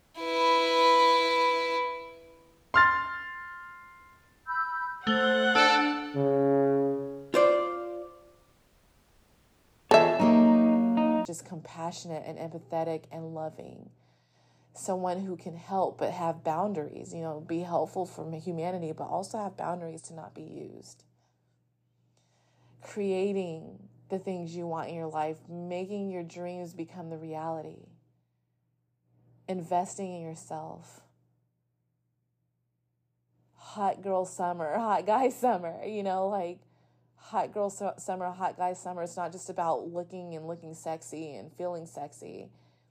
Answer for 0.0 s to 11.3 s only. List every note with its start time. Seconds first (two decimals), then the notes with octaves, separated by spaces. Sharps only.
0.20 E4 B4
2.74 C6 F6 A6
4.47 B5 E6 G6
5.07 A3 C5 F#5 G7
5.56 D4 A4
6.15 C#3
7.34 F4 C5 D5
9.91 E2 F4 G#4 A4 C#5 D#5 E5
10.20 F#3 A#3 D#4 G4
10.97 D#4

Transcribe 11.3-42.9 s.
just compassionate and empathetic and loving, someone who can help but have boundaries, you know, be helpful for humanity, but also have boundaries to not be used. Creating the things you want in your life, making your dreams become the reality, investing in yourself. Hot girl summer, hot guy summer, you know, like hot girl summer, hot guy summer. It's not just about looking and looking sexy and feeling sexy.